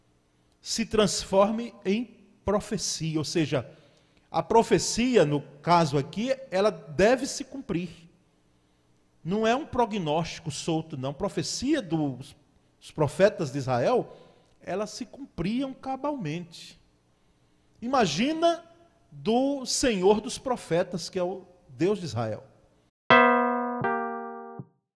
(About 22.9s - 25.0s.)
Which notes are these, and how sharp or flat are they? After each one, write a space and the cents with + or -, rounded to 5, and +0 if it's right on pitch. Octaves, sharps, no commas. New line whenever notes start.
B3 -25 C5 +0 E5 +0
A#3 +0 G4 +0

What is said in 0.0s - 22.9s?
se transforme em profecia, ou seja, a profecia, no caso aqui, ela deve se cumprir. Não é um prognóstico solto, não. Profecia dos profetas de Israel, elas se cumpriam cabalmente. Imagina do Senhor dos profetas, que é o Deus de Israel.